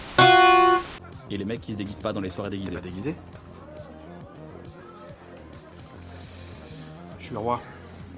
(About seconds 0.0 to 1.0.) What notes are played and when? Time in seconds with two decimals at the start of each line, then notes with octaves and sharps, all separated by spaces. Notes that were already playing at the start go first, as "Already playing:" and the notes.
0.19 F4 F#4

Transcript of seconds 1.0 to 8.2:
Et les mecs qui se déguisent pas dans les soirées déguisées. Pas déguisé? Je suis le roi.